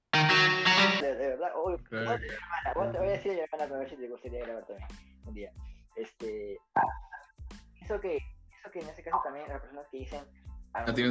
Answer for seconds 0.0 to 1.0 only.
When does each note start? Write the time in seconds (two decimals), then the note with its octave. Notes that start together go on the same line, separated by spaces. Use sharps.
0.15 D#3
0.30 F#3
0.66 F#3
0.77 G3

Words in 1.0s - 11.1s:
de, de verdad, uy, Claro. no, hermana, vos te voy a decir a mi hermana para ver si te gustaría grabar también un día. Este, eso que, eso que en ese caso también las personas que dicen, a No también